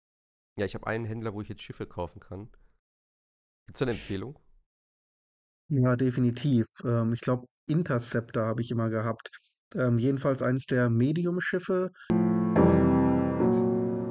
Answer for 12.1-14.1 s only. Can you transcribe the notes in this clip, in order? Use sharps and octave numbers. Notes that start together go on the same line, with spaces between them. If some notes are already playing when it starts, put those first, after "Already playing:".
Already playing: A2 F3
F2 C3 E3 G3
A#2 F#3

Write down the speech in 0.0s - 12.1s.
ja, ich habe einen Händler, wo ich jetzt Schiffe kaufen kann. Gibt es eine Empfehlung? Ja, definitiv. Ähm, ich glaube, Interceptor habe ich immer gehabt. Ähm, jedenfalls eines der Medium-Schiffe